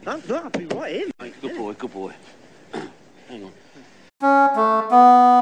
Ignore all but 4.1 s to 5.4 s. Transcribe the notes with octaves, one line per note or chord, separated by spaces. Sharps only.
C#4
A3
B3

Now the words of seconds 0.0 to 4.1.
No, no, I'll be right here. Hey, good boy, good boy. Hang on.